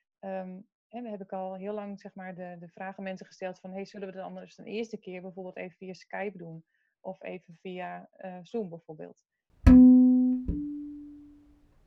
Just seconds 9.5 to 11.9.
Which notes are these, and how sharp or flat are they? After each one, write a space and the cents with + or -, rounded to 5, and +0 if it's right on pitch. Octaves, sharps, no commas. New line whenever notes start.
B3 +40
D4 -5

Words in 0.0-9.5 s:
En dan heb ik al heel lang zeg maar, de, de vragen mensen gesteld van, hey, zullen we het anders de eerste keer bijvoorbeeld even via Skype doen? Of even via uh, Zoom bijvoorbeeld.